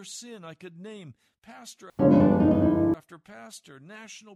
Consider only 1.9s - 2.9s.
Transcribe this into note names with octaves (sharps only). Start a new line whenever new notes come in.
G2 D3 F3 G#3 B3 C#4
D4
D#4
D#4
E4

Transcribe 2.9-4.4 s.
after pastor, national